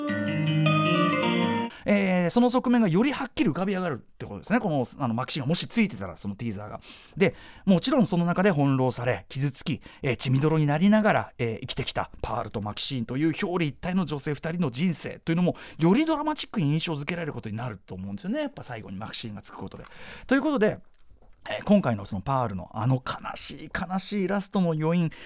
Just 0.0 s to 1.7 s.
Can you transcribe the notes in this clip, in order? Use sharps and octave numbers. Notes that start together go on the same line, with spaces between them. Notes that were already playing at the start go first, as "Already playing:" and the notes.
Already playing: D4 D5
G#2
D#3
D#3
G#2 D#4 D#5
F3
D4 D5
G#2
C5
F3 A#3 A#4
G#2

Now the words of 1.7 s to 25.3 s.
えー、その側面がよりはっきり浮かび上がるってことですね。このあのマキシンがもしついてたらそのティーザーが。でもちろんその中で翻弄され傷つき、えー、血みどろになりながら、えー、生きてきたパールとマキシーンという表裏一体の女性2人の人生というのもよりドラマチックに印象づけられることになると思うんですよね。やっぱ最後にマキシーンがつくことで。ということでえ今回のそのパールのあの悲しい悲しいラストの余韻、